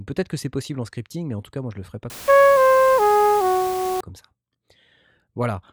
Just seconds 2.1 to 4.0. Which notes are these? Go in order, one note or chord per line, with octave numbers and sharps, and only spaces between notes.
C#5
C5
G#4
F#4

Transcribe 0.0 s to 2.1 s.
Peut-être que c'est possible en scripting, mais en tout cas, moi, je le ferai pas